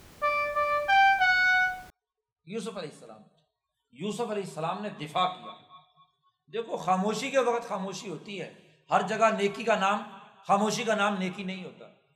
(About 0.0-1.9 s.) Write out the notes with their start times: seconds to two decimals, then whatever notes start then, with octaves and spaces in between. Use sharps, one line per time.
0.22 D5
0.55 D5
0.89 G5
1.20 F#5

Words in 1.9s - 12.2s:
یوسف علیہ السلام۔ یوسف علیہ السلام نے دفاع کیا۔ دیکھو، خاموشی کے وقت خاموشی ہوتی ہے۔ ہر جگہ نیکی کا نام، خاموشی کا نام نیکی نہیں ہوتا۔